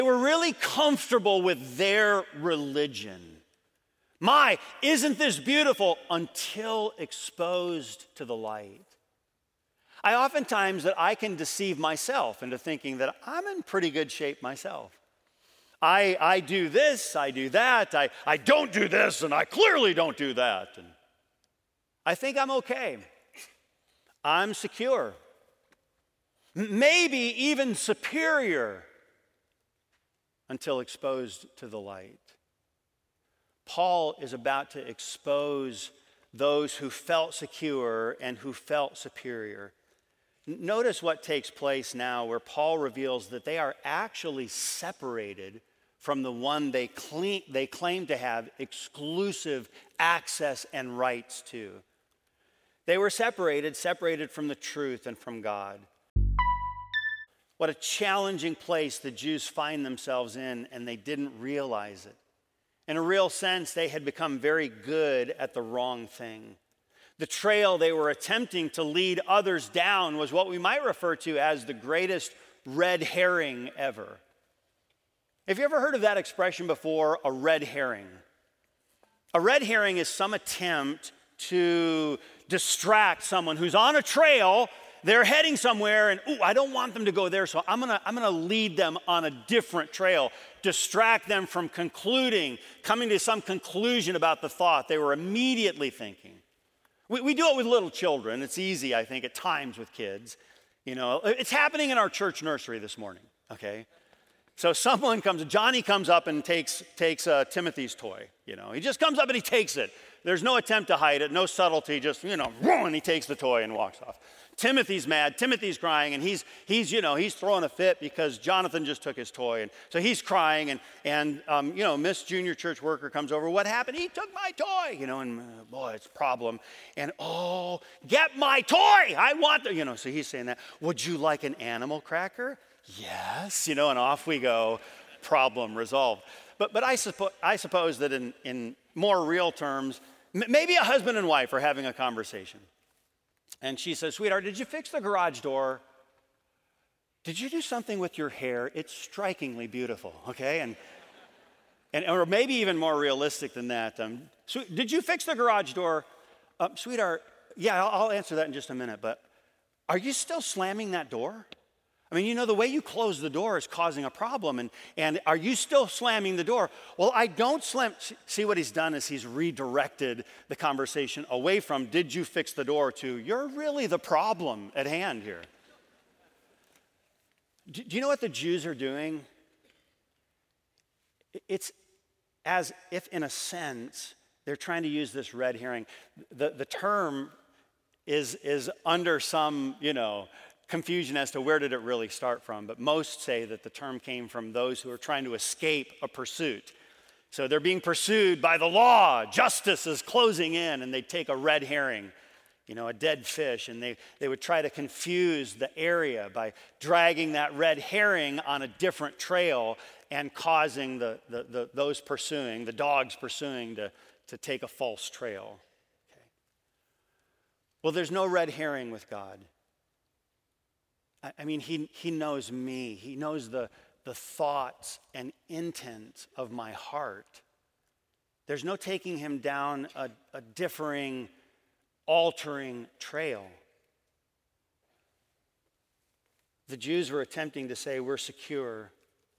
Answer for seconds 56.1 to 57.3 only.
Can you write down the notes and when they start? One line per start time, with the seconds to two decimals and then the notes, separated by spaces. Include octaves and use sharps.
56.16 G1
56.39 B5
56.94 A6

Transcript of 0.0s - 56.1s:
were really comfortable with their religion. My, isn't this beautiful until exposed to the light? I oftentimes that I can deceive myself into thinking that I'm in pretty good shape myself. I, I do this, I do that, I, I don't do this, and I clearly don't do that. And I think I'm okay. I'm secure. Maybe even superior until exposed to the light. Paul is about to expose those who felt secure and who felt superior. Notice what takes place now, where Paul reveals that they are actually separated from the one they claim, they claim to have exclusive access and rights to. They were separated, separated from the truth and from God.